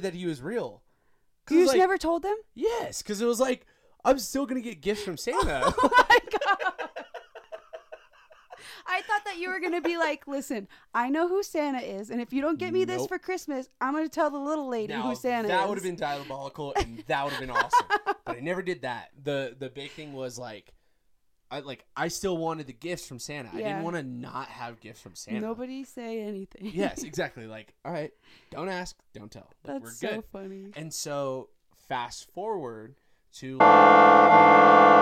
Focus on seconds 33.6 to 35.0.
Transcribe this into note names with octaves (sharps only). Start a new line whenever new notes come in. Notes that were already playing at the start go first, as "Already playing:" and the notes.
Already playing: G#2 E3 A3 D4 F5
G#2 E3 A3 D4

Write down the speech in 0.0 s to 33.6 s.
that he was real. You just like, never told them? Yes, because it was like I'm still gonna get gifts from Santa. Oh my god. I thought that you were gonna be like, listen, I know who Santa is, and if you don't get me this for Christmas, I'm gonna tell the little lady now, who Santa that is. That would have been diabolical, and that would have been awesome. but I never did that. the The big thing was like, I like I still wanted the gifts from Santa. I didn't want to not have gifts from Santa. Nobody say anything. Yes, exactly. Like, all right, don't ask, don't tell. Like, That's we're so good. funny. And so fast forward to